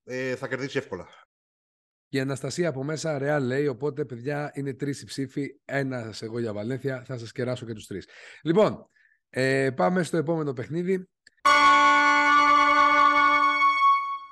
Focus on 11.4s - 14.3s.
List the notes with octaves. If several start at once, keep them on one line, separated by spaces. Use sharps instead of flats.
D4 C#6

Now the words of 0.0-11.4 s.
Ε, θα κερδίσει εύκολα. Η Αναστασία από μέσα Ρεάλ λέει. Οπότε, παιδιά, είναι τρεις οι ψήφοι. Ένας εγώ για Βαλένθια. Θα σας κεράσω και τους τρεις. Λοιπόν, ε, πάμε στο επόμενο παιχνίδι.